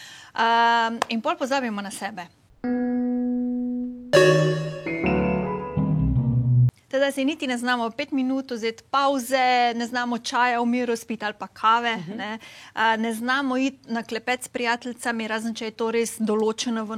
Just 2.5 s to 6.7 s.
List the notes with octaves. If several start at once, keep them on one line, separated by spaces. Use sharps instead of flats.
B3
D#3 F#4 C#5 D5
E3 C7 C#7 D#7
D2 F#3 B3 B4 F5 E7
G#4 B5
D#3 G3 C4
B1
C3 A#3
B2